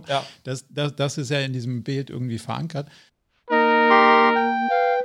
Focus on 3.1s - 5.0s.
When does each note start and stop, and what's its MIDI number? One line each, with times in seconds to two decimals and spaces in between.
3.50 4.69 58
3.50 4.33 63
3.50 4.57 70
3.90 4.29 67
3.90 4.29 84
4.35 5.00 79
4.70 5.00 71
4.70 4.94 77